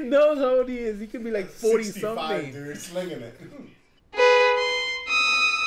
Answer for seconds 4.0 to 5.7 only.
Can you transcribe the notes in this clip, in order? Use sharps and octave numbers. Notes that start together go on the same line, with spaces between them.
G#4 B4
C6
D#6 E6